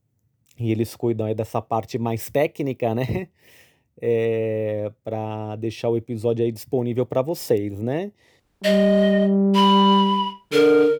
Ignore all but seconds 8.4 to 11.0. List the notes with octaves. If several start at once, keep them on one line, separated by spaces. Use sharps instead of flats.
G3 D#5
B5
D3 A#4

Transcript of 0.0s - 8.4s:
e eles cuidam aí dessa parte mais técnica, né? É, para deixar o episódio aí disponível para vocês, né?